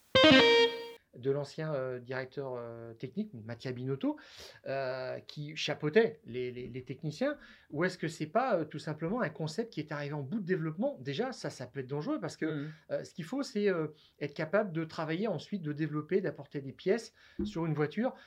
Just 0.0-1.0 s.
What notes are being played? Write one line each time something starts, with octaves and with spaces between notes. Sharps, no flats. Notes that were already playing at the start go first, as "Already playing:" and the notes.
C5
D#4
C4
A#4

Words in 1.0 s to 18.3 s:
De l'ancien euh, directeur euh, technique, Mattia Binotto, euh, qui chapeautait les, les- les techniciens, ou est-ce que c'est pas tout simplement un concept qui est arrivé en bout de développement? Déjà, ça, ça peut être dangereux parce que euh, ce qu'il faut, c'est être capable de travailler ensuite, de développer, d'apporter des pièces sur une voiture.